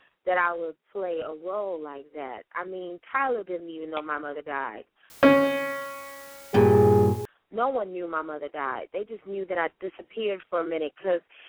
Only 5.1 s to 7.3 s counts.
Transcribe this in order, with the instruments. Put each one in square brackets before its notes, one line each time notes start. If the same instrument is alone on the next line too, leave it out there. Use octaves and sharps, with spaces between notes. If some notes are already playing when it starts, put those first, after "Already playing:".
[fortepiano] C#4
[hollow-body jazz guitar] G2 A#2 [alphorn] G#4